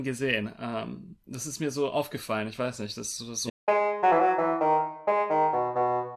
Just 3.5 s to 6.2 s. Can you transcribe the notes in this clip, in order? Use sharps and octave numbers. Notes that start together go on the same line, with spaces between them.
G#3
F#3
E3
F#3
E3
D#3
G#3
D#3
B2
B2